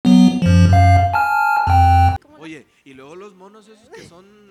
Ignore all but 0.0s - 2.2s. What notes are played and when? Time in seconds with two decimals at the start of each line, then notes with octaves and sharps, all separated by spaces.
0.05 F#3 B3
0.42 F#2 F3
0.69 F#2 F5
1.14 G#5 A5 F6
1.67 F2 G5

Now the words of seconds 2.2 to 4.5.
¿Cómo la- Oye, y luego los monos esos que son